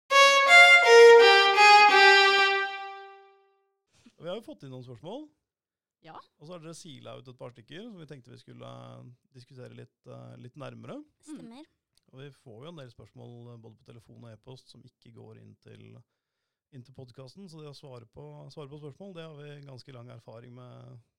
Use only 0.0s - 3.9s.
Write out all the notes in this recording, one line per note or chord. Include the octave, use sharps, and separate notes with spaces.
C#5
F5
A#4
G4
G#4
G4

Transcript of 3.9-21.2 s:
Vi har jo fått inn noen spørsmål. Ja. Og så har dere sila ut et par stykker som vi tenkte vi skulle eh, diskutere litt, eh, litt nærmere. Stemmer. Og vi får jo en del spørsmål eh, både på telefon og e-post som ikke går inn til, inn til podkasten. Så det å svare på, svare på spørsmål, det har vi ganske lang erfaring med